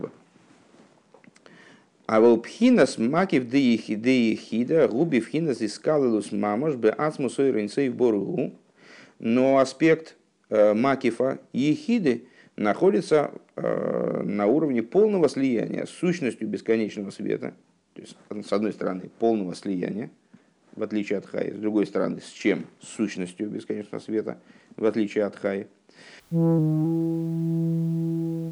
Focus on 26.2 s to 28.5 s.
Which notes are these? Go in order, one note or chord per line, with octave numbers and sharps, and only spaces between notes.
E3
D#3
E3